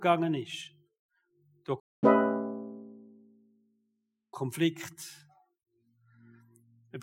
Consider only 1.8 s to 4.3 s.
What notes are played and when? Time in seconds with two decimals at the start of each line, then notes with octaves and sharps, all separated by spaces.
2.03 A3 C#4 G4 B4 D#5 E5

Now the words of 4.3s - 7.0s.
Konflikt. Ob